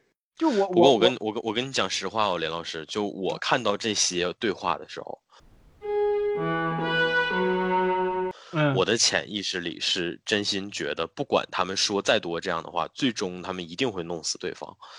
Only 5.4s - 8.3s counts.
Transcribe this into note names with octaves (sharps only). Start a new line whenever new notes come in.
G#4
E3
B4
F#3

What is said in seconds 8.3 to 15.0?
嗯我的潜意识里是真心觉得，不管他们说再多这样的话，最终他们一定会弄死对方。